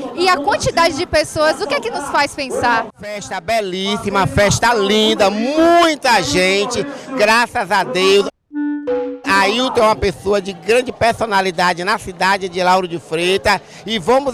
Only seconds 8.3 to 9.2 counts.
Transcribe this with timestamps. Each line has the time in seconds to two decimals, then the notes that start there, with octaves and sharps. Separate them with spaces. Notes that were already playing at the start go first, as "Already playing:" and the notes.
8.53 D4
8.87 C#4 B4